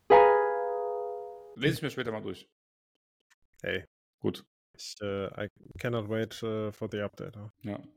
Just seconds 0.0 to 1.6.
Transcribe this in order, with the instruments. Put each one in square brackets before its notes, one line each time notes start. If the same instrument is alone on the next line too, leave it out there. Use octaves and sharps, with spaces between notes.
[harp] G#4 B4 F5 G#5 A#5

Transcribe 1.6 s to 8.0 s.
lese ich mir später mal durch. Hey. Gut. Ich uh, I cannot wait uh, for the update. Huh? Ja.